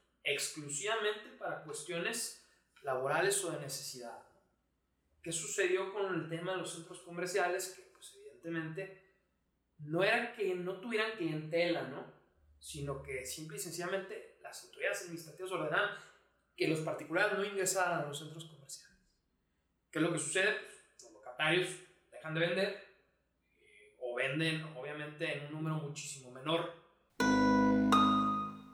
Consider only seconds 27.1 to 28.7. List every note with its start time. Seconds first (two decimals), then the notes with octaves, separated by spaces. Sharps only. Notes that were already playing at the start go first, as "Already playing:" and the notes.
27.20 G#1 B4
27.92 D#6